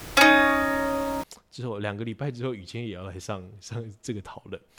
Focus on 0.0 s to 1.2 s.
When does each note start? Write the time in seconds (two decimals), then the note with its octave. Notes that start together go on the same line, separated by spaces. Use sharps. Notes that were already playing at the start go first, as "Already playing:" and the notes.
0.17 C#4 D#4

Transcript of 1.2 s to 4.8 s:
之后两个礼拜之后，雨谦也要来上 上这个讨论。